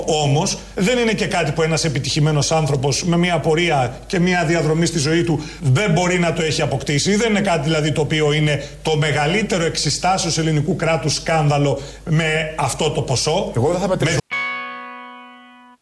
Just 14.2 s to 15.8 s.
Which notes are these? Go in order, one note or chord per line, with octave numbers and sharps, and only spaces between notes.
B3 C#5